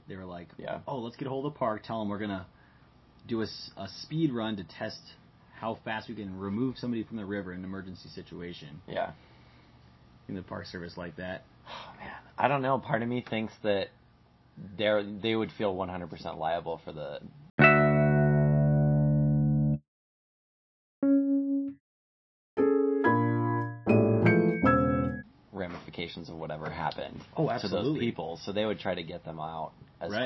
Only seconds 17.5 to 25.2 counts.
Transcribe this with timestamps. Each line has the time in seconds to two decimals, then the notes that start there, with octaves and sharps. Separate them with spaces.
17.59 D2 F#4 E5
21.03 C#4
22.57 C#4 G#4 A4
23.04 A#2 D4 F4 B5 G#6
23.86 A#1 A2 G#3 G4 D5 D#7
24.22 E3 F3 G#3 A3 G6 C#7
24.62 E1 C#3 C5 E6 G#6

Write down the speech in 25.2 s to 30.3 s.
ramifications of whatever happened Oh, to those people. So they would try to get them out as Right.